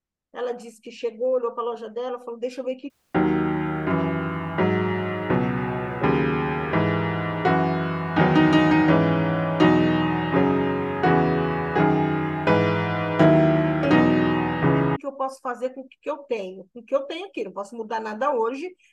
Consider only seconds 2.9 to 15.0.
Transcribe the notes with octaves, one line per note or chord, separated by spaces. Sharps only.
D#2 D#3 F#3
F#2 E3
G#2 F#3
C#2 B2 F#3
D#2 C#3 F#3
G#2 E3
F#2 E3 F#4
E2 D#3 F#3 D#4
D#4
D#4
D#4
G#2 E3 C#4
E2 B2 F#3 D#4
F#2 C#3 F#3
E2 C#3 E3 F#4
F#2 D#3 F#3 G#4
G#2 E3 B4
D#2 D#3 F#3 E4
C#4
E2 B2 F#3 D#4
C#2 C#3 E3